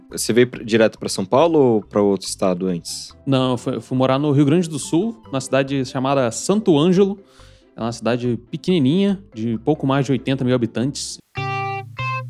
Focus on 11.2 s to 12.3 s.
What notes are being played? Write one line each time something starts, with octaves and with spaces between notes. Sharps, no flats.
A2 C#3 C#4 G4
B2 C5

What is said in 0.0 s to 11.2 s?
Você veio direto pra São Paulo ou pra outro estado antes? Não, eu fui, eu fui morar no Rio Grande do Sul, na cidade chamada Santo Ângelo. É uma cidade pequenininha, de pouco mais de 80 mil habitantes.